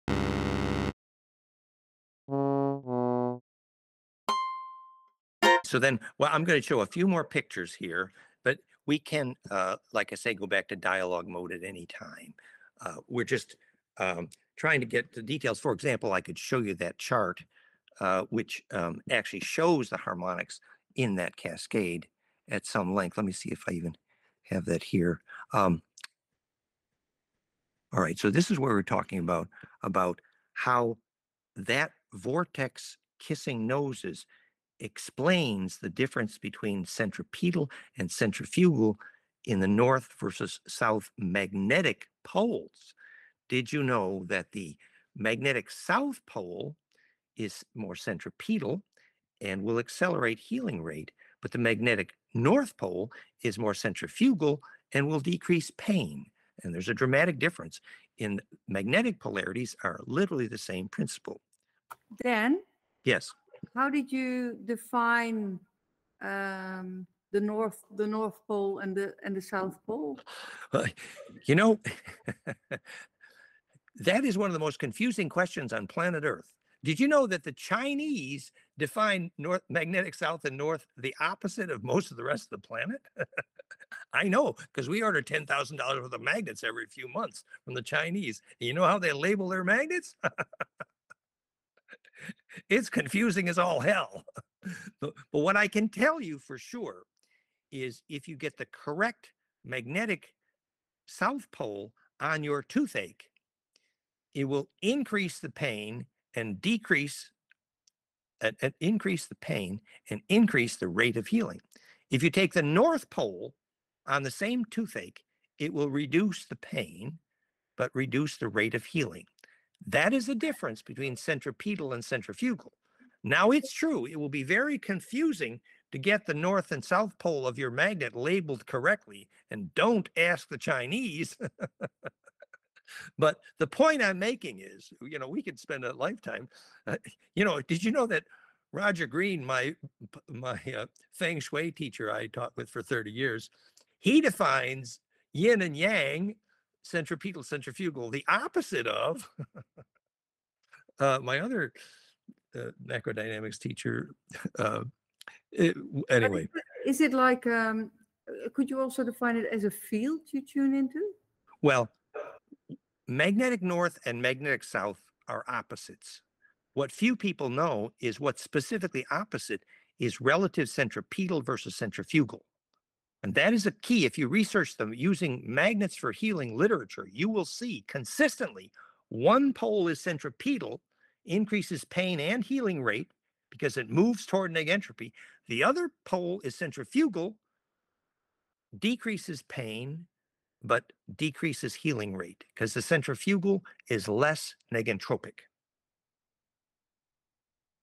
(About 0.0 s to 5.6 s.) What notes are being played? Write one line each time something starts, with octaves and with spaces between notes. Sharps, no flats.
C#2 G2
C#3
B2
C6
F4 A#4 C5 A#5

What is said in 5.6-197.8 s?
so then, well, I'm going to show a few more pictures here, but we can, uh, like I say, go back to dialogue mode at any time. Uh, we're just um, trying to get the details. For example, I could show you that chart, uh, which um, actually shows the harmonics in that cascade at some length. Let me see if I even have that here. Um, all right, so this is where we're talking about about how that vortex kissing noses explains the difference between centripetal and centrifugal in the north versus south magnetic poles. Did you know that the magnetic south pole is more centripetal and will accelerate healing rate, but the magnetic north pole is more centrifugal and will decrease pain. And there's a dramatic difference in magnetic polarities are literally the same principle. Dan, Yes. how did you define um, the north, the North Pole and the and the South Pole? Uh, You know, that is one of the most confusing questions on planet Earth. Did you know that the Chinese define north magnetic south and north the opposite of most of the rest of the planet? I know because we order ten thousand dollars worth of magnets every few months from the Chinese. You know how they label their magnets? it's confusing as all hell. but, but what I can tell you for sure is if you get the correct magnetic south pole on your toothache, it will increase the pain and decrease and, and increase the pain and increase the rate of healing. If you take the north pole on the same toothache, it will reduce the pain but reduce the rate of healing. That is the difference between centripetal and centrifugal. Now it's true, it will be very confusing to get the north and south pole of your magnet labeled correctly. And don't ask the Chinese. but the point I'm making is, you know, we could spend a lifetime. Uh, you know, did you know that Roger Green, my my uh, feng shui teacher I taught with for 30 years, he defines yin and yang centripetal, centrifugal, the opposite of uh, my other uh, macrodynamics teacher. Uh, it- anyway, Is it like, um, uh, could you also define it as a field you tune into? well, magnetic north and magnetic south are opposites. What few people know is what's specifically opposite is relative centripetal versus centrifugal. And that is a key. If you research them using magnets for healing literature, you will see consistently one pole is centripetal, increases pain and healing rate because it moves toward negentropy. The other pole is centrifugal, decreases pain, but decreases healing rate because the centrifugal is less negentropic.